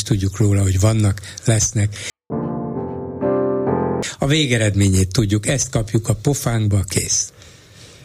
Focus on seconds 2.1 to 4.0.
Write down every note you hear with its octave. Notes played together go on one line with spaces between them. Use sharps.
F1 D#2 D3 F3
G1 F2 C3
C3 G3 D4 F4 C5
F1 F2 C3 F3 G#3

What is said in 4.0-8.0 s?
A végeredményét tudjuk, ezt kapjuk a pofánkba, kész